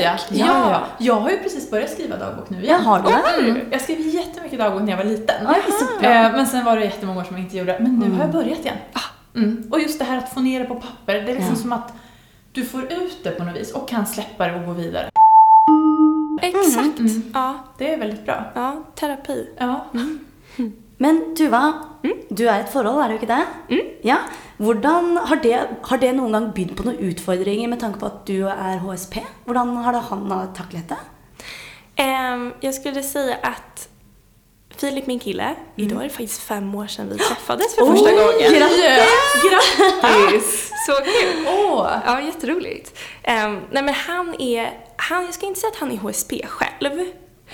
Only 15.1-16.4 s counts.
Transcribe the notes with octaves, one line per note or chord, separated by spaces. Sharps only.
A5
D#4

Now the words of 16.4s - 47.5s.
Exakt. Mm. Ja, Det är väldigt bra. ja, terapi. Ja. Men Tuva, du er i et forhold, er du ikke det? Ja. Hvordan har det, har det noen gang bydd på noen utfordringer med tanke på at du er HSP? Hvordan har det han taklet det? Ehm, jag skulle säga att Filip, min kille, idag är det faktiskt fem år sedan vi träffades för första gången. Grattis! Så kul! Åh! Ja, jätteroligt. Um, nej men han är, han, jag ska inte säga att han är HSP själv.